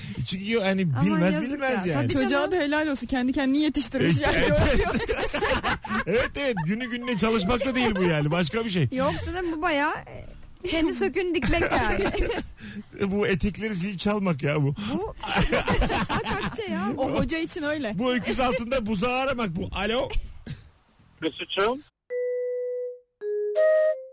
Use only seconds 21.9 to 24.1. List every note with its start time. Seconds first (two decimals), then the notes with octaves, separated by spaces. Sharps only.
22.10 B4
23.21 G#4
23.56 C5 D#5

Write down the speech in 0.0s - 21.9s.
Çünkü hani Ama bilmez bilmez ya. yani. Tabii. Çocuğa da helal olsun kendi kendini yetiştirmiş Evet, yani. evet. evet günü gününe çalışmak da değil bu yani başka bir şey. Yok canım bu baya kendi sökün dikmek yani. Bu etekleri zil çalmak ya bu. bu akçe ya. O hoca için öyle. Bu öküz altında buzağı aramak bu. Alo. Mesut'cum.